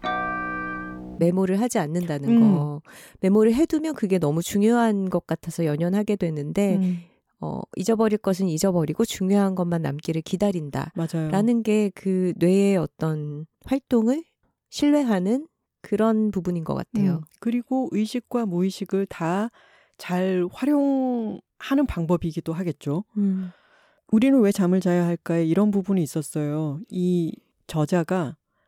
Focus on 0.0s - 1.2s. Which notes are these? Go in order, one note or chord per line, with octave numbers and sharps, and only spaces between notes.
B1 G4 D#5 F#5 D6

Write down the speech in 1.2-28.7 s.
메모를 하지 않는다는 음. 거. 메모를 해두면 그게 너무 중요한 것 같아서 연연하게 되는데, 음, 어, 잊어버릴 것은 잊어버리고 중요한 것만 남기를 기다린다. 맞아요. 라는 게 그 뇌의 어떤 활동을 신뢰하는 그런 부분인 것 같아요. 음, 그리고 의식과 무의식을 다 잘 활용하는 방법이기도 하겠죠. 음. 우리는 왜 잠을 자야 할까에 이런 부분이 있었어요. 이 저자가